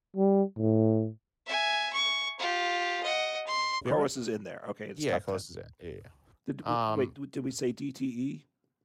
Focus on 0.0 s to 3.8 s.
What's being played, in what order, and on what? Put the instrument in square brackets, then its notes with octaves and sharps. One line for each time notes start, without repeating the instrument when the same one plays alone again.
[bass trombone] G3
A2
[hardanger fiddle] E5 G#5
C#6
F4 G4
D#5 F#5
C6